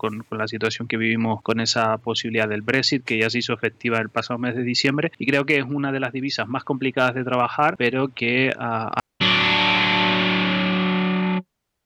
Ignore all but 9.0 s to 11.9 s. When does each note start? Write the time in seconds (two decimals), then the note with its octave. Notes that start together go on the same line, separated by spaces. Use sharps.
9.21 F#3 D4